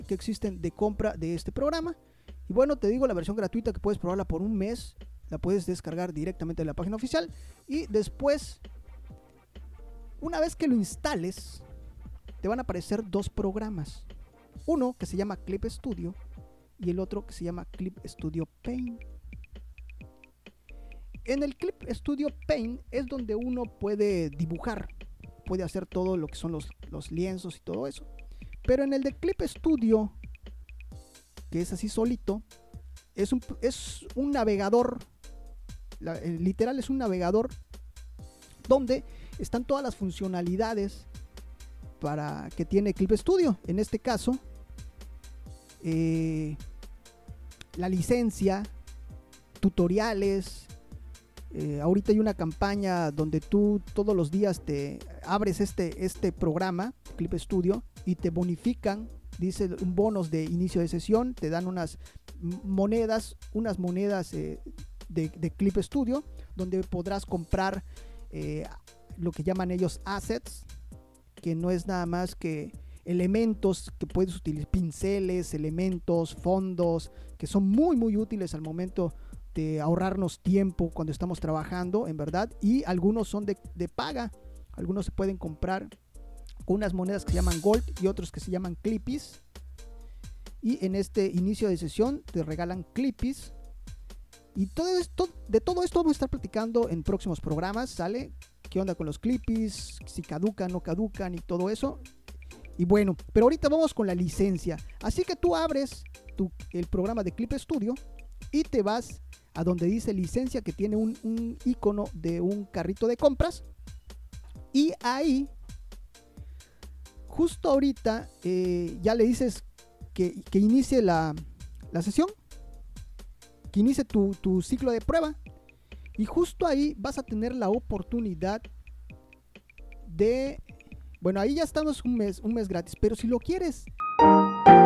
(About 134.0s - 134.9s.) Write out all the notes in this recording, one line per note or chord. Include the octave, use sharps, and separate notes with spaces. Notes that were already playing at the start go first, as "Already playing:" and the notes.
Already playing: D#6
G3 D#4 A#4 A#5
F3 A#3 G4 A#4 G5